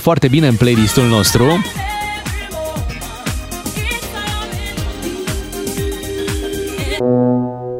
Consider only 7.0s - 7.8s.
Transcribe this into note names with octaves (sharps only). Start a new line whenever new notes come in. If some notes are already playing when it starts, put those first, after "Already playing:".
Already playing: B2